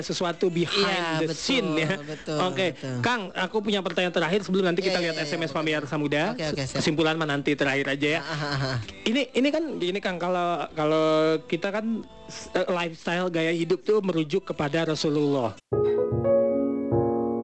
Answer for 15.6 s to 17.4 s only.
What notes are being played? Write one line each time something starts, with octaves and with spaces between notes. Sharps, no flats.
A#2 G#4
B4
A#2
C#5
C#4
A#2